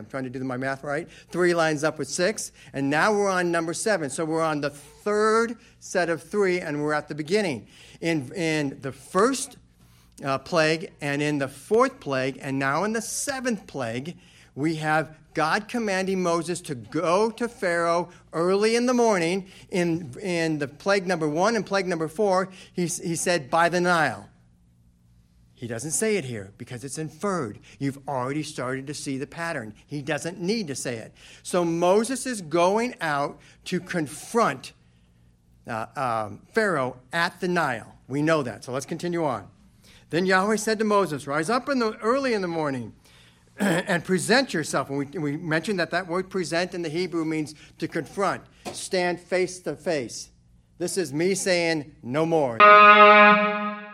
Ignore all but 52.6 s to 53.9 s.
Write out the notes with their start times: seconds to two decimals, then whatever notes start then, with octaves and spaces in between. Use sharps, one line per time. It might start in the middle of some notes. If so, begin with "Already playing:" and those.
Already playing: G#3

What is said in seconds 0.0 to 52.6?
I'm trying to do my math right. Three lines up with six. And now we're on number seven. So we're on the third set of three, and we're at the beginning. In, in the first uh, plague, and in the fourth plague, and now in the seventh plague, we have God commanding Moses to go to Pharaoh early in the morning. In, in the plague number one and plague number four, he, he said, by the Nile. He doesn't say it here because it's inferred. You've already started to see the pattern. He doesn't need to say it. So Moses is going out to confront uh, um, Pharaoh at the Nile. We know that. So let's continue on. Then Yahweh said to Moses, Rise up in the, early in the morning and present yourself. And we, we mentioned that that word present in the Hebrew means to confront, stand face to face. This is me saying no more.